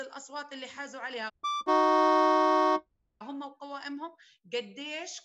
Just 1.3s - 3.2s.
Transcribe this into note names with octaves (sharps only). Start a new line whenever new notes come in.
D6
D#4 F#4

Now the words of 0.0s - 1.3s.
الأصوات اللي حازوا عليها